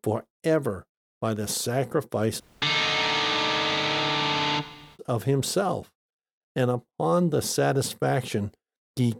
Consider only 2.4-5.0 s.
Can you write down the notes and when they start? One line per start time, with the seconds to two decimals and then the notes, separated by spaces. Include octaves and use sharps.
2.63 D3 D#4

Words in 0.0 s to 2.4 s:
forever by the sacrifice